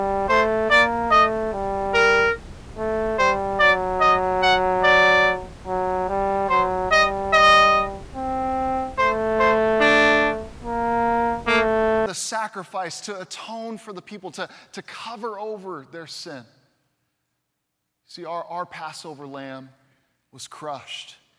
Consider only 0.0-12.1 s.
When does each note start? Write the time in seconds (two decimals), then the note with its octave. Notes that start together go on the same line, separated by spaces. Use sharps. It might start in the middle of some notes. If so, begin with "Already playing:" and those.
Already playing: G3
0.29 A3 C5
0.70 A#3 D5
1.11 A3 D#5
1.53 G3
1.94 A#4
2.78 A3
3.19 G3 C5
3.59 F#3 D5
4.01 D#5
4.43 F#5
4.84 D5
5.67 F#3
6.09 G3
6.50 F#3 C5
6.91 G3 D#5
7.33 D#5
8.16 C4
8.98 A3 C5
9.40 C5
9.81 D4
10.63 A#3
11.47 A3 A#3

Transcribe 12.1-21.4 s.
the sacrifice to atone for the people, to, to cover over their sin. See, our, our Passover lamb was crushed,